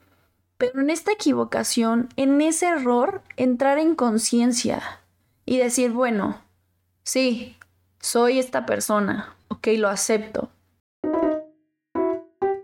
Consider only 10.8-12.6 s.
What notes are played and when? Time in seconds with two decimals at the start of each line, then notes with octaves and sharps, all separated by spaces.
11.04 D#4
11.13 E4
11.22 D#4
11.95 E4 F#4
12.42 G4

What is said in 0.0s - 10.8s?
Pero en esta equivocación, en ese error, entrar en conciencia y decir, bueno, sí, soy esta persona, ok, lo acepto.